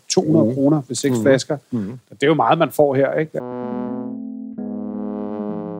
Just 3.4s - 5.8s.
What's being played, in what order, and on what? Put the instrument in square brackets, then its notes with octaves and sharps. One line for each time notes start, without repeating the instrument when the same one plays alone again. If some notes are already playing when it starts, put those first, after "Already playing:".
Already playing: [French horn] B2
[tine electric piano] B3
A3
G#3 B3
A3 C4
[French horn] G#2 [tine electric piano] G#3 B3
[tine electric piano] G#3 B3
A3
G#3
F3 A3
F3